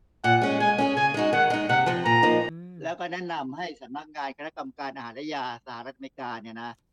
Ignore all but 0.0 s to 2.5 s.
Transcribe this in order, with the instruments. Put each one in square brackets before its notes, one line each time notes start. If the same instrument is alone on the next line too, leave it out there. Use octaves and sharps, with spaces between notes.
[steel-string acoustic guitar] A#2 [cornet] F#5
[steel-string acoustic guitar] G#3 C#4 G#4
[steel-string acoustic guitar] G#3 [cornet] G#5
[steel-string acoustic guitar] C#4 F4 G#4
[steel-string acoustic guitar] C#3 [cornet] G#5
[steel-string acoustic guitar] G#3 D#4 F#4
[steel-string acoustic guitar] D#3 [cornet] F#5
[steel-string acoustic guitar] G#3 D#4
[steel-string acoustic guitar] C3 [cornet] F#5
[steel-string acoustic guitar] F3 C4
[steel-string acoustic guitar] A#2 [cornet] A#5
[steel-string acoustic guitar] F3 A#3 D#4